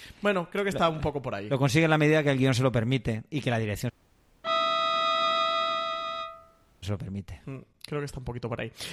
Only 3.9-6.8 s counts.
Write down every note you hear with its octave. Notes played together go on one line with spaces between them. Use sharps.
E5 D#6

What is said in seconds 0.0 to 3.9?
Bueno, creo que está un poco por ahí. Lo consigue en la medida que el guion se lo permite y que la dirección